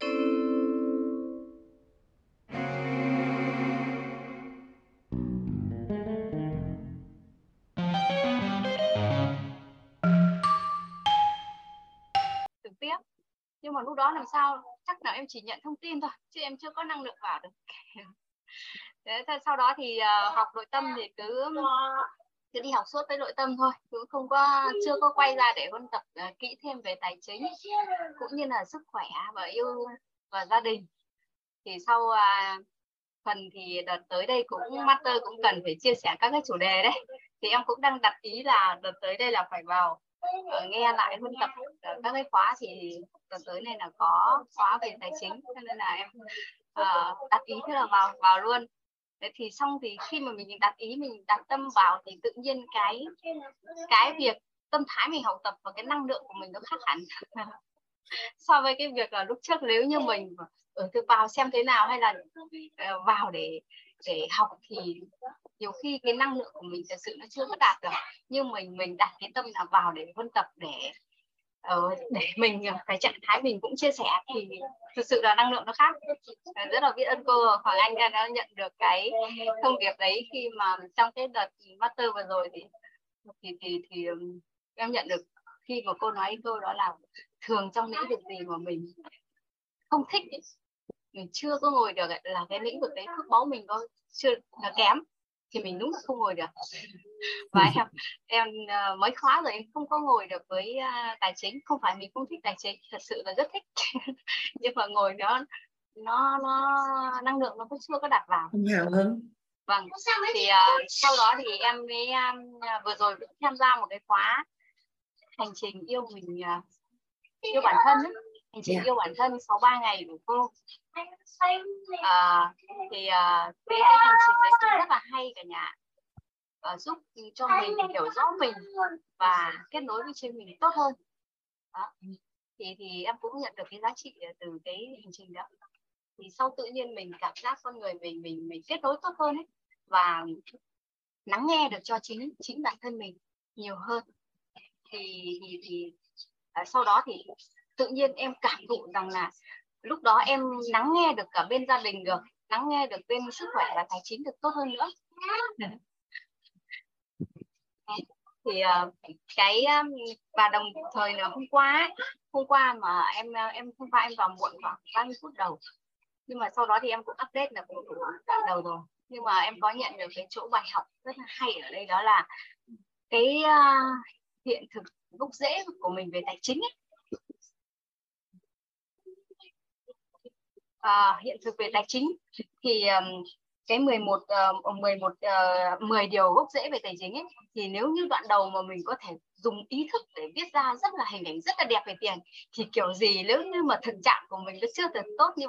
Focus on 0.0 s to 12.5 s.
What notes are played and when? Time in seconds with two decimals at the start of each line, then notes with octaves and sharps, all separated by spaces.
0.01 C4 C#4 E4 A4 C5 D5
2.51 C#3 A#3 C4 F#4
5.12 B1
5.47 G1
5.71 A#2
5.90 G#3
6.06 A3
6.33 D#3
6.52 F1
7.78 F3
7.94 G5
8.10 C#5
8.24 B3
8.41 G3
8.65 C5
8.79 D#5
8.95 G#2
9.10 C#3
10.04 F3
10.43 D6
11.06 G#5
12.15 G5